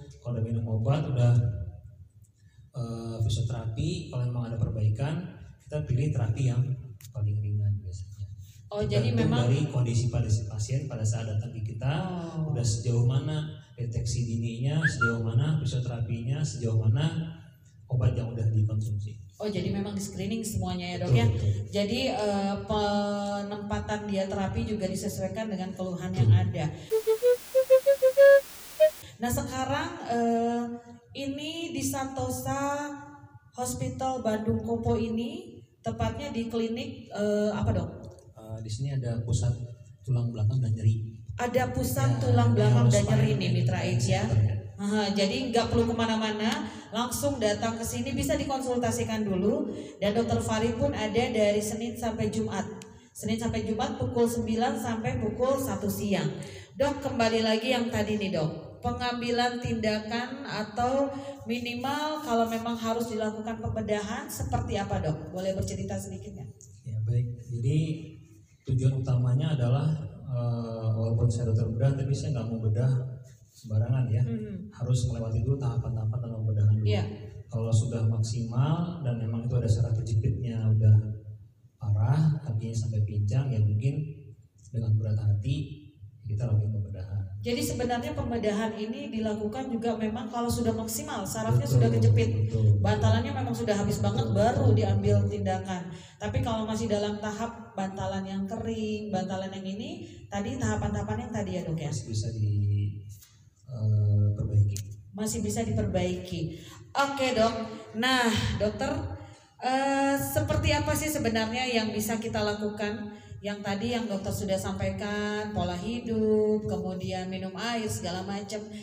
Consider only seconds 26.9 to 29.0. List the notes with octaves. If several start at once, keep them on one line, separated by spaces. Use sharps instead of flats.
A4
A4
B4
C5
C5
C#5
C5
C#5
D#5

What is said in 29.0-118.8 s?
Nah sekarang uh, ini di Santosa Hospital Bandung Kopo ini tepatnya di klinik uh, apa dok? Uh, di sini ada pusat tulang belakang dan nyeri. Ada pusat ya, tulang belakang dan nyeri nih Mitra Age ya. Aha, jadi nggak perlu ke mana-mana, langsung datang ke sini bisa dikonsultasikan dulu. Dan Dokter Farid pun ada dari Senin sampai Jumat. Senin sampai Jumat pukul 9 sampai pukul 1 siang. Dok kembali lagi yang tadi nih dok, pengambilan tindakan atau minimal kalau memang harus dilakukan pembedahan seperti apa dok? Boleh bercerita sedikit ya? Ya baik, jadi tujuan utamanya adalah uh, walaupun saya dokter bedah tapi saya nggak mau bedah sembarangan ya hmm. harus melewati dulu tahapan-tahapan dalam pembedahan dulu yeah. kalau sudah maksimal dan memang itu ada syarat terjepitnya udah parah kakinya sampai pincang ya mungkin dengan berat hati kita lakukan. Jadi sebenarnya pembedahan ini dilakukan juga memang kalau sudah maksimal, sarafnya betul, sudah kejepit, betul. bantalannya memang sudah habis banget baru diambil tindakan. Tapi kalau masih dalam tahap bantalan yang kering, bantalan yang ini, tadi tahapan-tahapan yang tadi ya dok ya? Masih bisa diperbaiki. Eh, masih bisa diperbaiki. Oke dok. Nah dokter, uh, seperti apa sih sebenarnya yang bisa kita lakukan? Yang tadi yang dokter sudah sampaikan pola hidup, kemudian minum air segala macam.